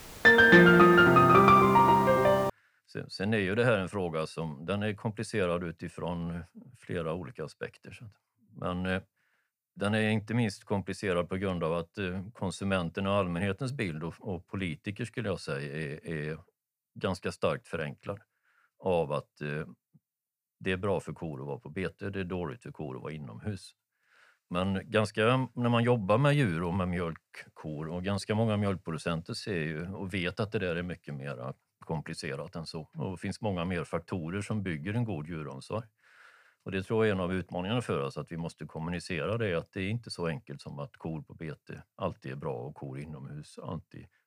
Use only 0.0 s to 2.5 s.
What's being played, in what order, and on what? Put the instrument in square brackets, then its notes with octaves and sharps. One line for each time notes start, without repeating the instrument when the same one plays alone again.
[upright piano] A#3 A6
G6
F3 A6
F6
F3 D#6
F6
C3
D#6
D#6
G3 D6
D6
G3 C6
A#5
G3 A#5
C5
G3
D5